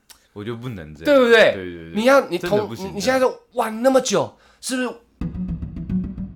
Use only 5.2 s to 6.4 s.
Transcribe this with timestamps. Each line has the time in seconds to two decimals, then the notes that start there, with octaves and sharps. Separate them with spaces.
5.21 E3
5.34 F#3
5.48 E3
5.62 D3
5.76 E3
5.89 F#3
6.04 G3
6.18 G3